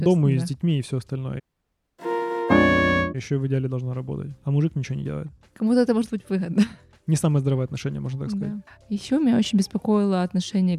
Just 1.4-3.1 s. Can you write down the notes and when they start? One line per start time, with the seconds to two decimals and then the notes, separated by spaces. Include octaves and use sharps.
2.01 F4 A#4
2.50 A#1 F2 F3 G#3 B3 D4 C#5 D5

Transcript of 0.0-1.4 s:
дому и с детьми и все остальное.